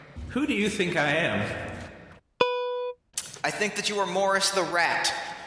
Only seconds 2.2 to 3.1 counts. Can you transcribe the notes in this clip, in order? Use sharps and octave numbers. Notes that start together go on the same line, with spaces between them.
B4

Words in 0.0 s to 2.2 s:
Who do you think I am?